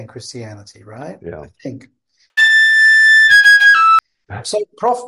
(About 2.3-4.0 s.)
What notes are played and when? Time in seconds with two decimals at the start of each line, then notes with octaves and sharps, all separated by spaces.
2.37 A6
3.29 G#6
3.44 G#6
3.60 G#6
3.74 E6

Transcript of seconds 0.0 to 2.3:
in Christianity, right? Yeah. I think.